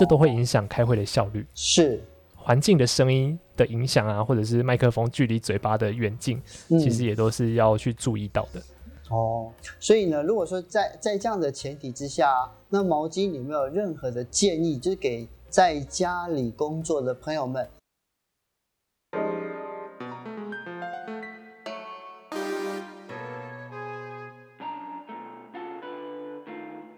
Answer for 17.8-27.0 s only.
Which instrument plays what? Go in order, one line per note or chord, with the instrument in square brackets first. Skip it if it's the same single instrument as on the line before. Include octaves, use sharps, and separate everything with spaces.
[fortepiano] F3 G3 G#3 C#4 D#4
[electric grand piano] B2
A#5
A3
G#3
G6
F3
F5
F#5
A3
B6
[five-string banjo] F#3 A3
[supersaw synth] G3 F4 [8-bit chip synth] D#4 G4 [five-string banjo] D#5
[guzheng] B2 [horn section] A#3 A4 [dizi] C#5
[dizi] G#4 [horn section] C5 G#5
[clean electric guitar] F#2 D4 A#5
B2 A3
C#3 F4 F#4 A4
D3 B4
D#3 A3 F4